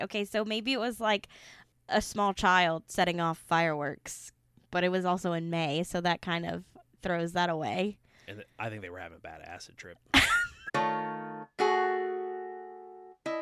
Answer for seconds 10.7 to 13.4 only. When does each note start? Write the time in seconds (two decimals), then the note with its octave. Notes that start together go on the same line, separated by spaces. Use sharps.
10.74 D#3 A3 F4 C#5
11.59 A3 F#4 G#4
13.26 E4 D#5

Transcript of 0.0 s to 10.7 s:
Okay, so maybe it was like a small child setting off fireworks, but it was also in May, so that kind of throws that away. And I think they were having a bad acid trip.